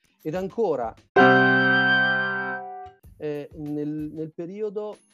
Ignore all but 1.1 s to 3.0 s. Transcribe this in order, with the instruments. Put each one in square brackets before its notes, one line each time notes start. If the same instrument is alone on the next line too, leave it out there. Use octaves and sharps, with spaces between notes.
[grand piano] C3 G3 C5 [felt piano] G4 F#5 [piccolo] G6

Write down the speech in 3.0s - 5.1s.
eh, nel, nel, periodo